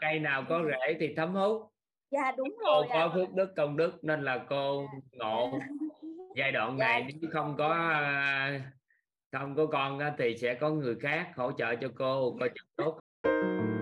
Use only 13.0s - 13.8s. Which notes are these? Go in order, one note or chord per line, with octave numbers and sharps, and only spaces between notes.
D#4 A#4 C5
F#3
A2